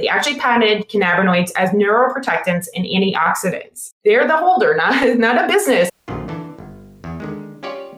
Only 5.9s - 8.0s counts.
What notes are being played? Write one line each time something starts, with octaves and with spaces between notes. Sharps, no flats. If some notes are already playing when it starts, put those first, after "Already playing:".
A#1 F#2 D3 D#3 F4
D3 E3 A5
G1
E2
D3 D#3 G#3
C#4 F4 G4 C#5 D5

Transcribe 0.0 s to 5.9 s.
They actually patented cannabinoids as neuroprotectants and antioxidants. They're the holder, not, not a business.